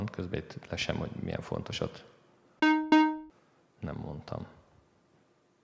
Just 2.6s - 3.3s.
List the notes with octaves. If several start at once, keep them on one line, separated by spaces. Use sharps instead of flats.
D#4
D#4